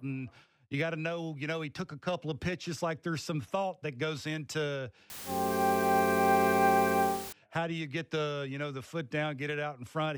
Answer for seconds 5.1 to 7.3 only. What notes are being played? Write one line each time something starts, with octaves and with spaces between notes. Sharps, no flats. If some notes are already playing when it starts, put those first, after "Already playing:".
F#2 A3 G4 C5 G5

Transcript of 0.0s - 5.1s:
And you got to know, you know, he took a couple of pitches. Like there's some thought that goes into